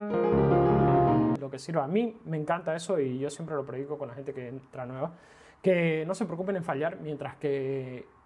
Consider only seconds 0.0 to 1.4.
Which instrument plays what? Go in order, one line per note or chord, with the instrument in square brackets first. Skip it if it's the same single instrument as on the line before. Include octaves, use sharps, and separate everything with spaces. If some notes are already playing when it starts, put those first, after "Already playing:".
Already playing: [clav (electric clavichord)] G#3
[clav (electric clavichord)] F3 [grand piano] A#4
[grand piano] G#4
[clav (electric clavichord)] C#2
[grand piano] G4
[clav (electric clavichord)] F3 [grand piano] F4
[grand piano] G#4
[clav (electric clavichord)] C#2
[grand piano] F4
[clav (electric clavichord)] C3
[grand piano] F4
[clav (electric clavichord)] A#2 [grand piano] D#4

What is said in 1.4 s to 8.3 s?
lo que sirva. A mí me encanta eso y yo siempre lo predico con la gente que entra nueva, que no se preocupen en fallar mientras que